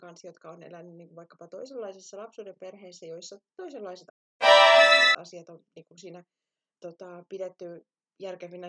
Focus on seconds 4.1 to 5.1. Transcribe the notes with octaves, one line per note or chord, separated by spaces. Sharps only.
D5 E5 G5 A#5 B5
E6 A6 B6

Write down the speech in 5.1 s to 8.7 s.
asiat on niin kuin siinä tota, pidetty järkevinä